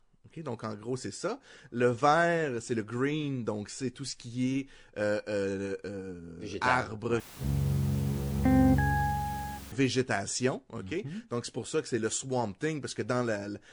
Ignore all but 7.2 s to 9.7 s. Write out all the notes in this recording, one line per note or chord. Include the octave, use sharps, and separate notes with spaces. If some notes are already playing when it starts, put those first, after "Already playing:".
C#2 F#2 C#3
C4
G#5